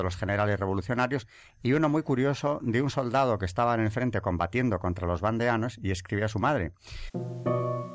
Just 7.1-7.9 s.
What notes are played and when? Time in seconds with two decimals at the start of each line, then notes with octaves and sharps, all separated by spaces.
7.14 B2 F3
7.46 B2 F3 D5 D#5 C#6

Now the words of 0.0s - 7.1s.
de los generales revolucionarios y uno muy curioso de un soldado que estaba en el frente combatiendo contra los bandeanos y escribía a su madre.